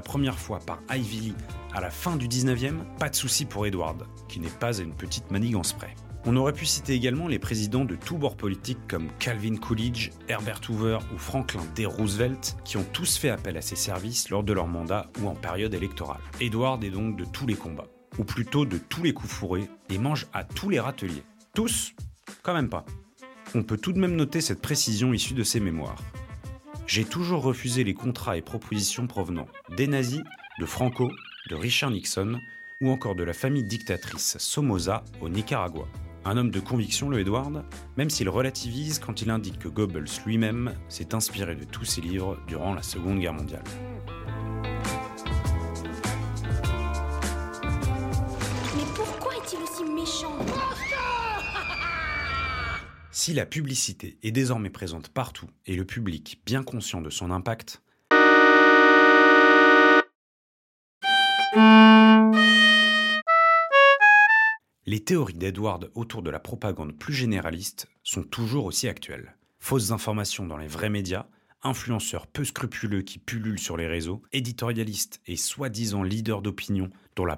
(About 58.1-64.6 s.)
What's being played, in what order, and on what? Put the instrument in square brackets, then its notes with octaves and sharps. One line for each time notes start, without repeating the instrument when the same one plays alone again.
[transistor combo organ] D4 D#4 F#4 A#4
[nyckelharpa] G5
A3
D#5
[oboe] E5
C#5
G#5
A5